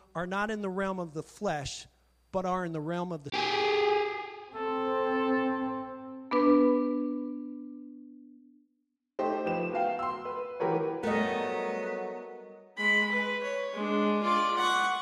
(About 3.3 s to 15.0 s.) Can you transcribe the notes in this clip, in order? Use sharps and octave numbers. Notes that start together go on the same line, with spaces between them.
G4 G#4
C4 A4
B3 D4 B4
A3 D#4 G4 C5
F3 G4 B4 E7
B3 F#4 F5 G5
C6 E6
B4
E3 F#4 G4 A#4 B4 C#5
F#3 G3 A3 B3 A#4 D#5
G#3 B5
B4
C#5
G#3 D4
F4 D5
F#5 C#6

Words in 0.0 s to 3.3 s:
are not in the realm of the flesh, but are in the realm of the